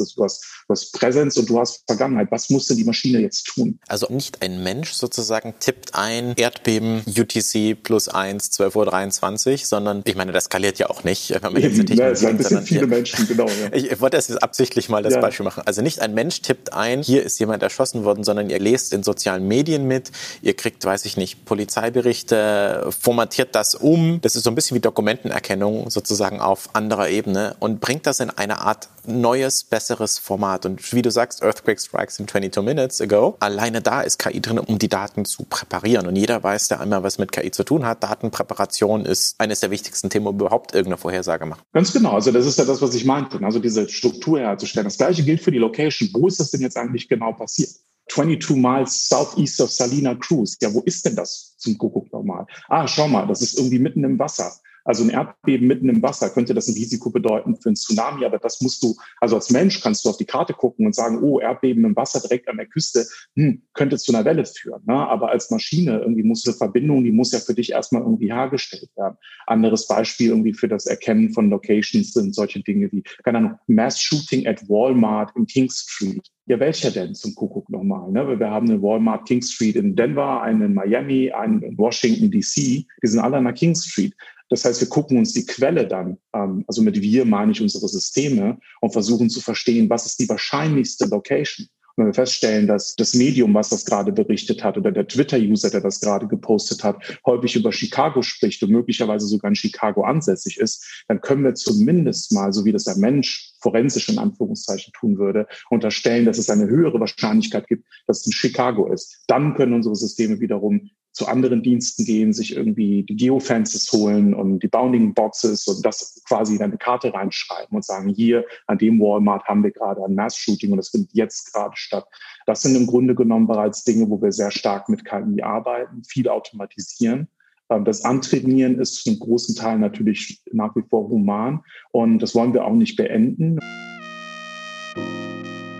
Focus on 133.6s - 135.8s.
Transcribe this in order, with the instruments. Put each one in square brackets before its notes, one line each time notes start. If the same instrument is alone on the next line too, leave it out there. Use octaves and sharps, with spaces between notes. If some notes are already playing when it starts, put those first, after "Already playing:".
Already playing: [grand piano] F3 A#3 [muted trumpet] F5
[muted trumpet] D#5
[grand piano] A2 F3 C4 D#4 [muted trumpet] D#5
[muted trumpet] D#5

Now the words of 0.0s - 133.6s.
Also du hast, du hast Präsenz und du hast Vergangenheit. Was muss denn die Maschine jetzt tun? Also nicht ein Mensch sozusagen tippt ein Erdbeben UTC plus 1, 12.23 Uhr, sondern ich meine, das skaliert ja auch nicht, wenn man jetzt eine Technologie ja, ein bisschen viele Menschen, genau. Ja. Ich wollte das jetzt absichtlich mal das ja. Beispiel machen. Also nicht ein Mensch tippt ein, hier ist jemand erschossen worden, sondern ihr lest in sozialen Medien mit, ihr kriegt, weiß ich nicht, Polizeiberichte, formatiert das um. Das ist so ein bisschen wie Dokumentenerkennung sozusagen auf anderer Ebene und bringt das in eine Art neues, besseres Format. Und wie du sagst, Earthquake Strikes in 22 Minutes ago, alleine da ist KI drin, um die Daten zu präparieren. Und jeder weiß, der einmal was mit KI zu tun hat, Datenpräparation ist eines der wichtigsten Themen, um überhaupt irgendeine Vorhersage machen. Ganz genau. Also das ist ja das, was ich meinte. Also diese Struktur herzustellen. Das gleiche gilt für die Location. Wo ist das denn jetzt eigentlich genau passiert? 22 Miles southeast of Salina Cruz. Ja, wo ist denn das zum Kuckuck nochmal? Ah, schau mal, das ist irgendwie mitten im Wasser. Also ein Erdbeben mitten im Wasser könnte das ein Risiko bedeuten für einen Tsunami, aber das musst du, also als Mensch kannst du auf die Karte gucken und sagen, oh, Erdbeben im Wasser direkt an der Küste, hm, könnte zu einer Welle führen. Ne? Aber als Maschine irgendwie muss eine Verbindung, die muss ja für dich erstmal irgendwie hergestellt werden. Anderes Beispiel irgendwie für das Erkennen von Locations sind solche Dinge wie, keine Ahnung, Mass Shooting at Walmart in King Street. Ja, welcher denn zum Kuckuck nochmal? Ne? Wir haben eine Walmart King Street in Denver, einen in Miami, einen in Washington DC. Die sind alle an der King Street. Das heißt, wir gucken uns die Quelle dann, ähm, also mit wir meine ich unsere Systeme und versuchen zu verstehen, was ist die wahrscheinlichste Location. Und wenn wir feststellen, dass das Medium, was das gerade berichtet hat, oder der Twitter-User, der das gerade gepostet hat, häufig über Chicago spricht und möglicherweise sogar in Chicago ansässig ist, dann können wir zumindest mal, so wie das ein Mensch forensisch in Anführungszeichen tun würde, unterstellen, dass es eine höhere Wahrscheinlichkeit gibt, dass es in Chicago ist. Dann können unsere Systeme wiederum zu anderen Diensten gehen, sich irgendwie die Geofences holen und die Bounding Boxes und das quasi in eine Karte reinschreiben und sagen, hier an dem Walmart haben wir gerade ein Mass-Shooting und das findet jetzt gerade statt. Das sind im Grunde genommen bereits Dinge, wo wir sehr stark mit KI arbeiten, viel automatisieren. Ähm, das Antrainieren ist zum großen Teil natürlich nach wie vor human und das wollen wir auch nicht beenden.